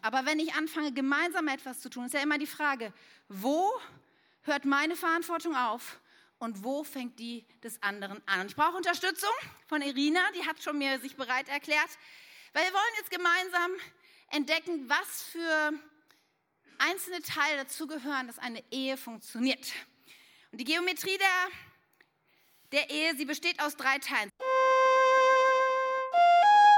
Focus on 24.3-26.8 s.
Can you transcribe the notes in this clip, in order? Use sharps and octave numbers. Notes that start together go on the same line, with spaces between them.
C5
F5
G#5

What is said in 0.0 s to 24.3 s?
Aber wenn ich anfange, gemeinsam etwas zu tun, ist ja immer die Frage, wo hört meine Verantwortung auf und wo fängt die des anderen an? Ich brauche Unterstützung von Irina, die hat schon mir sich bereit erklärt, weil wir wollen jetzt gemeinsam entdecken, was für einzelne Teile dazugehören, dass eine Ehe funktioniert. Und die Geometrie der, der Ehe, sie besteht aus drei Teilen.